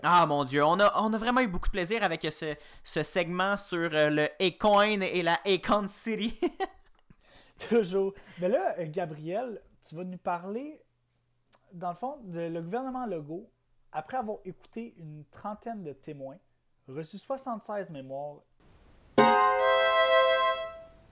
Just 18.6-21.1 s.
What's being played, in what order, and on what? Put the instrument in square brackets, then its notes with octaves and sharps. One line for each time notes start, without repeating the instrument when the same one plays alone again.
[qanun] G#4 F#5 A#5 [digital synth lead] C5
[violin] E5